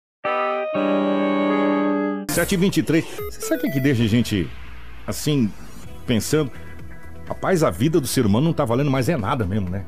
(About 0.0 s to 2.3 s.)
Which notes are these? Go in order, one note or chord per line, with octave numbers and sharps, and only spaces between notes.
B3 G4 A4 D#5
E3 G3 G#3 D4 C#5
G#4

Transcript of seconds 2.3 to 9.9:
723. Você sabe o que deixa a gente assim, pensando? Rapaz, a vida do ser humano não tá valendo mais é nada mesmo, né?